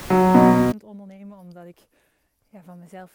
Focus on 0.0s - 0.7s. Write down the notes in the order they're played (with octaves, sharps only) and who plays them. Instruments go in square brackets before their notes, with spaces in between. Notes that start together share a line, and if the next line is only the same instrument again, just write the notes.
[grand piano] F#3
B2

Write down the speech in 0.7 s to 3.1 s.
het ondernemen, omdat ik ja, van mezelf